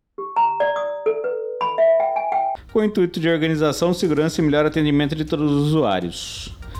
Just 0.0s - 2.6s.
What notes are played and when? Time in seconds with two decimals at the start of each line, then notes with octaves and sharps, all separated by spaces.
0.18 G4
0.36 A#5
0.60 D5
0.76 D#6
1.06 A4
1.24 B4
1.61 B5
1.78 E5
2.00 G5
2.16 G#5
2.32 G5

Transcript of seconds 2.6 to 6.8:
com o intuito de organização, segurança e melhor atendimento de todos os usuários.